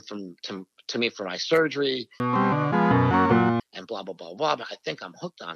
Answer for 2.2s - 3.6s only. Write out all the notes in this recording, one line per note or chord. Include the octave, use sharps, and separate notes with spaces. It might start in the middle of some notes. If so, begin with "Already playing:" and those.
Already playing: B2
G3 C4
D3
F3 G#3 B3
F#2 B2
F#3 A#3 C#4
A#2 F#3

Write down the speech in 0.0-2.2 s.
from to, to me for my surgery